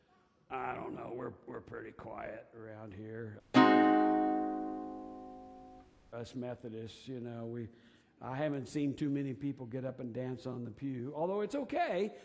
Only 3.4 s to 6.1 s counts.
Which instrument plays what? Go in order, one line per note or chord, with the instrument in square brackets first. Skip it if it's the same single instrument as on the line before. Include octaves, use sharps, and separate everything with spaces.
[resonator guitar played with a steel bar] G#3 C4 D#4 F#4